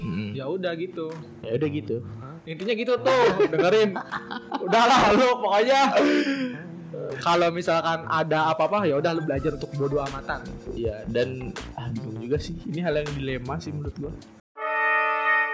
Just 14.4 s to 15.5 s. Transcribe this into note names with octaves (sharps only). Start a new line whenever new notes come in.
D4 A4 D#5